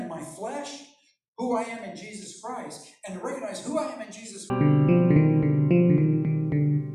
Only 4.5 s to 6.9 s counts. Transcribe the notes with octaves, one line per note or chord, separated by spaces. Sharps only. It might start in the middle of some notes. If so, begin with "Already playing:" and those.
Already playing: B2 G3 C4 G4
D3
F3
D3
D#3
D3
F3
D3
D#3
D#3
D3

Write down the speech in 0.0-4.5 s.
in my flesh, who I am in Jesus Christ, and to recognize who I am in Jesus